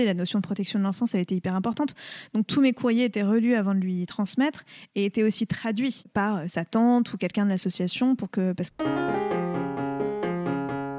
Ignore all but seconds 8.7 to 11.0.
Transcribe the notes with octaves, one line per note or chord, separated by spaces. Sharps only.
D#4
C#3
F4
G#3
G4
F3
C#3
C#3
G#3
F3
C#3
C#3